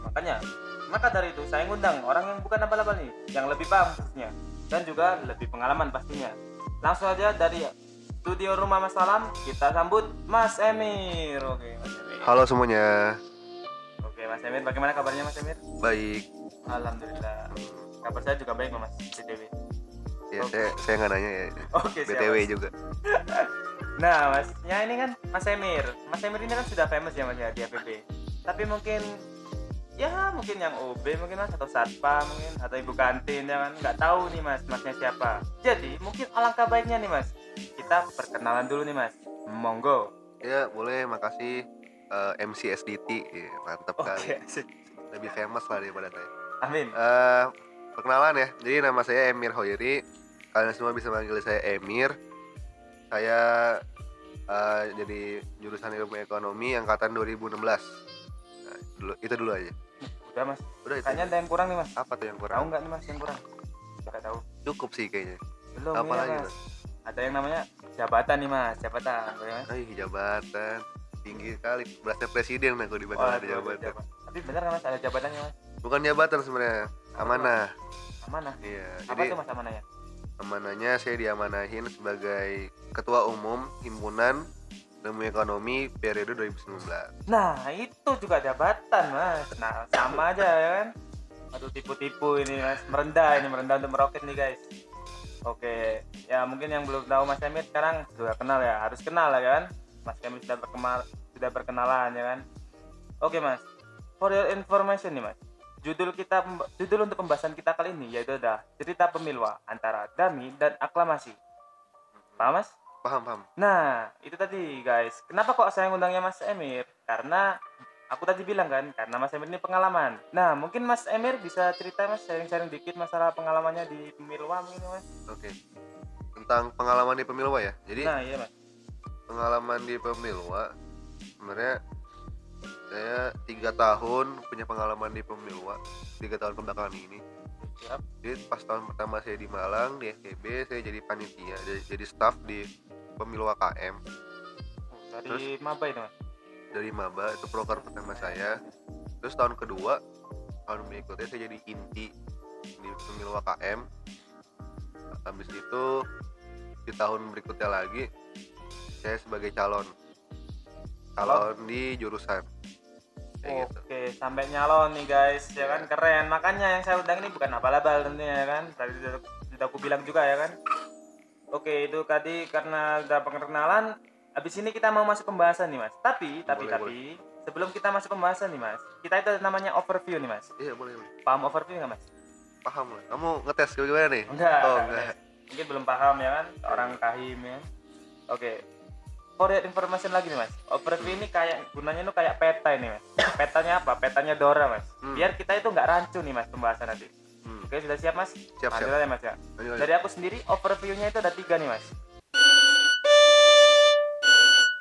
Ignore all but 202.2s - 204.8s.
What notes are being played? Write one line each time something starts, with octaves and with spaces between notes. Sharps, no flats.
F#6
D5
F#6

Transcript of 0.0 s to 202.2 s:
Makanya, maka dari itu saya ngundang orang yang bukan abal-abal nih, yang lebih paham khususnya. Dan juga lebih pengalaman pastinya. Langsung aja dari studio Rumah Mas Salam, kita sambut Mas Emir. Oke, Mas Emir. Halo semuanya, Oke, Mas Emir, bagaimana kabarnya Mas Emir? baik. Alhamdulillah. Kabar saya juga baik, Mas. BTW. Ya Oke. saya saya nggak nanya ya. Oke, siap, BTW juga. Nah, masnya ini kan Mas Emir. Mas Emir ini kan sudah famous ya Mas ya di APB. Tapi mungkin ya mungkin yang OB mungkin Mas atau satpam mungkin atau ibu kantin ya kan nggak tahu nih Mas Masnya siapa. Jadi mungkin alangkah baiknya nih Mas kita perkenalan dulu nih Mas. Monggo. Ya boleh, makasih eh, MC SDT, Iya, mantap kali. Oke. asik. Lebih famous lah daripada saya. Amin. Eh, perkenalan ya, jadi nama saya Emir Hoiri. Kalian semua bisa manggil saya Emir. Saya eh, jadi jurusan ilmu ekonomi angkatan 2016. Nah, dulu, itu dulu aja. Udah Mas. Udah itu. Kayaknya ada yang kurang nih Mas. Apa tuh yang Tahu kurang? nggak nih Mas yang kurang? Nggak tahu. Cukup sih kayaknya. Belum Apa ini lagi. Mas? Ada yang namanya jabatan nih Mas. Jabatan. Ay, jabatan tinggi kali. Berasa presiden aku di badan ada jabatan. jabat- Tapi benar kan Mas ada jabatannya Mas? Bukan jabatan sebenarnya, amanah. Amanah. Iya, Apa jadi tuh Mas amanahnya? amanahnya saya diamanahin sebagai ketua umum himpunan ilmu ekonomi periode 2019. Nah, itu juga jabatan, Mas. Nah, sama aja ya kan? Aduh, tipu-tipu ini, Mas. Merendah ini, merendah untuk meroket nih, guys. Oke, ya mungkin yang belum tahu Mas Emir sekarang sudah kenal ya, harus kenal ya kan? Mas Emir sudah berkemal, sudah berkenalan ya kan? Oke, Mas. For your information nih, Mas. Judul kita judul untuk pembahasan kita kali ini yaitu adalah cerita pemilwa antara dami dan aklamasi. Paham, Mas? Paham, paham. Nah, itu tadi guys. Kenapa kok saya ngundangnya Mas Emir? Karena aku tadi bilang kan, karena Mas Emir ini pengalaman. Nah, mungkin Mas Emir bisa cerita Mas sharing-sharing dikit masalah pengalamannya di Pemilwa mungkin Mas. Oke. Tentang pengalaman di Pemilwa ya. Jadi Nah, iya Mas. pengalaman di Pemilwa sebenarnya saya tiga tahun punya pengalaman di Pemilwa tiga tahun kebelakangan ini. Siap. Jadi pas tahun pertama saya di Malang di FKB saya jadi panitia jadi, jadi staff di Pemilwa KM Dari Maba itu Mas. Dari Maba itu proker pertama saya terus tahun kedua tahun berikutnya saya jadi inti di Pemilwa KM habis itu di tahun berikutnya lagi saya sebagai calon calon di jurusan kayak gitu Oke, sampai nyalon nih guys, ya kan keren. Makanya yang saya undang ini bukan abal-abal tentunya ya kan. Tadi sudah, aku bilang juga ya kan. Oke, itu tadi karena udah perkenalan. Habis ini kita mau masuk pembahasan nih mas. Tapi, tapi, Boleh, tapi sebelum kita masuk pembahasan nih mas, kita itu ada namanya overview nih mas. iya boleh boleh Paham overview nggak mas? paham lah kamu ngetes gimana nih Enggak. oh enggak. Mungkin belum paham ya kan, orang kahim ya. Oke. For your information lagi nih mas, overview ini kayak gunanya itu kayak peta ini mas. Petanya apa? Petanya Dora mas. Hmm. Biar kita itu nggak rancu nih mas pembahasan nanti. Hmm. Oke sudah siap mas? Siap, Lanjut siap. aja mas ya. Lanjut, lanjut. Dari aku sendiri overviewnya itu ada tiga nih mas.